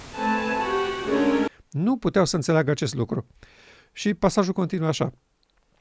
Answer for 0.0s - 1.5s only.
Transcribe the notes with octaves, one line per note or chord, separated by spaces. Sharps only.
A3 C4 B4 G#5 A5
F#4 G4
D3 G#3 A3 C#4 A#4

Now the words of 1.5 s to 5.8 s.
Nu puteau să înțeleagă acest lucru. Și pasajul continuă așa.